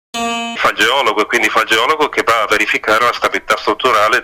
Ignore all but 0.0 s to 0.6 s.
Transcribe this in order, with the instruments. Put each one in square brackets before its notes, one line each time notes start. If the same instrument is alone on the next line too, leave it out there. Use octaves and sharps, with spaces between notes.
[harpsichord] A#3